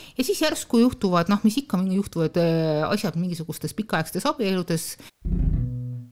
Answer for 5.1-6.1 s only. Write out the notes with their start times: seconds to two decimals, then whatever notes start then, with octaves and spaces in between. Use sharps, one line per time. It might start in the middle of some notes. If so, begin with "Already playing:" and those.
5.25 F3
5.32 D#3
5.39 C3
5.46 D#3
5.53 B2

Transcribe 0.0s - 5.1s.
ja siis järsku juhtuvad, noh, mis ikka juhtuvad äh, asjad mingisugustes pikaaegsetes abieludes,